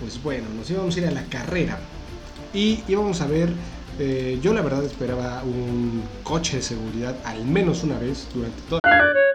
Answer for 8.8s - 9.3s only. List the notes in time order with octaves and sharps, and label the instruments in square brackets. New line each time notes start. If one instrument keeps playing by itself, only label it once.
[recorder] F5 [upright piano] F#6
[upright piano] G#6
[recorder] D5 [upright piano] F#6
[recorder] C#5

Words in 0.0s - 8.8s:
Pues bueno, nos íbamos a ir a la carrera y íbamos a ver eh, yo la verdad esperaba un coche de seguridad al menos una vez durante toda